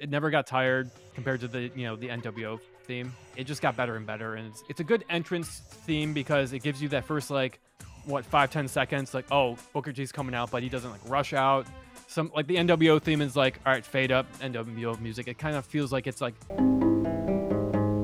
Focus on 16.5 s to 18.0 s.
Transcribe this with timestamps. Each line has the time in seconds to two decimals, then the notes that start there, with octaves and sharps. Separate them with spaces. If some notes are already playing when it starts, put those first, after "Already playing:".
Already playing: E3 G3
16.58 G#2 C4
16.81 G#2 E4
17.04 E3
17.28 G3
17.50 G#2
17.73 G#2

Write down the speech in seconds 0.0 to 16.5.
It never got tired compared to the you know the NWO theme. It just got better and better, and it's, it's a good entrance theme because it gives you that first like what five ten seconds like oh Booker T's coming out, but he doesn't like rush out. Some like the NWO theme is like all right fade up NWO music. It kind of feels like it's like